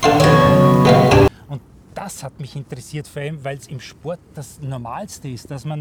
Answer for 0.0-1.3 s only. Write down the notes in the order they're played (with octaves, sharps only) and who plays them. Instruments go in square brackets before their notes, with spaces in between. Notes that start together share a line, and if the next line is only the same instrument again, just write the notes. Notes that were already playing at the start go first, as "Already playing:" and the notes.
[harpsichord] D3 F5 C6
[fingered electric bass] F2 D#3 [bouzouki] B2 C#5
[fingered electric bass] C#3 F#3
[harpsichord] G#3 B3 F5
[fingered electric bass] D#1 C#2 G#2 [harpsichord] C3 D4 G#5